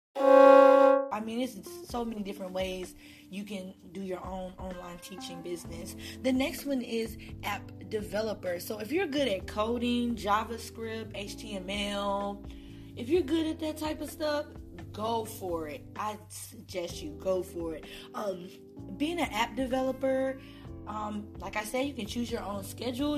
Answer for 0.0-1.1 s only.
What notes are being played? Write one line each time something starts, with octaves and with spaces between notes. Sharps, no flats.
C#4 C5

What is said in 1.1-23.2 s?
I mean, it's so many different ways you can do your own online teaching business. The next one is app developer. So if you're good at coding, JavaScript, HTML, if you're good at that type of stuff, go for it. I suggest you go for it. Um, being an app developer um, like I said, you can choose your own schedule.